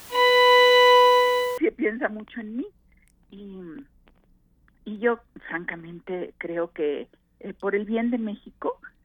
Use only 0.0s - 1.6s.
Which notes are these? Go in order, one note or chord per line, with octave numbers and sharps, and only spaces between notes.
B4 B5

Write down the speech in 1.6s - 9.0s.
sí piensa mucho en mí y, y yo francamente creo que eh, por el bien de México,